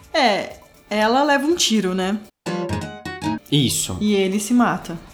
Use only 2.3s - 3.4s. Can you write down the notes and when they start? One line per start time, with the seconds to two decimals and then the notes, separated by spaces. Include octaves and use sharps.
2.46 F3 G3 F4 B4 C#5 A5
2.69 G#2 G#3
2.81 G#3 F#5
3.05 F#4
3.22 A2 D#4 G#5